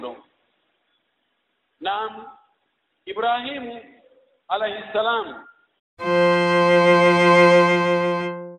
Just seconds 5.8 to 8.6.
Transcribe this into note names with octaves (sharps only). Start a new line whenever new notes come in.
F3 C5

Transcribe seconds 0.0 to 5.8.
ɗon. Naam ibrahimu alayhi ssalam